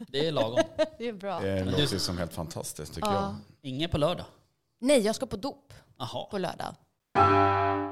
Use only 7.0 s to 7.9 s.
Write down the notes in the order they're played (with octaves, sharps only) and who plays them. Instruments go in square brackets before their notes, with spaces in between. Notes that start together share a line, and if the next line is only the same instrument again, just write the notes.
[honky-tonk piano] G2 G4 G#5 E6